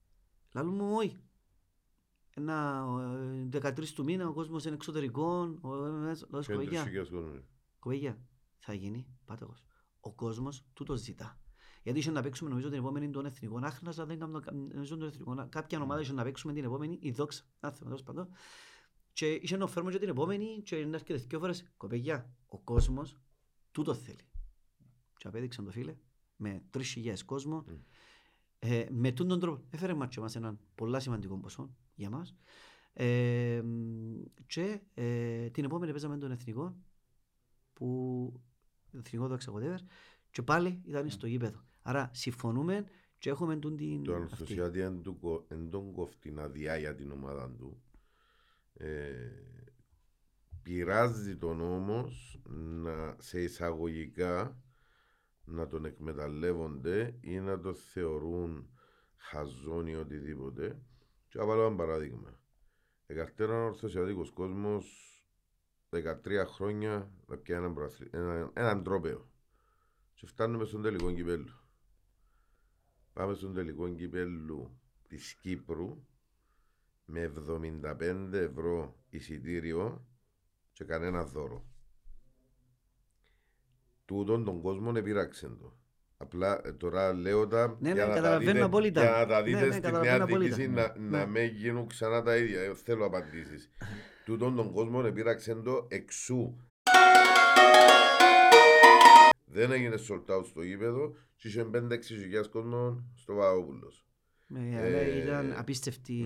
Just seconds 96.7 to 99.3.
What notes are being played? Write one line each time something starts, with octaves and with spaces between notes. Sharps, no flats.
F#5
F#4 F5
F#5
C#5
F5
F#4 D#5
G#5
F#5
C#5 F5
F4 F#5
A#4 D#5 A#5
F4 B5
B5
A#5
D#5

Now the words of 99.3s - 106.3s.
Δεν έγινε sold out στο γήπεδο και είχε 5-6 χιλιάδες κόσμο στο Βαόπουλος. Ναι, αλλά Ε, ήταν απίστευτη.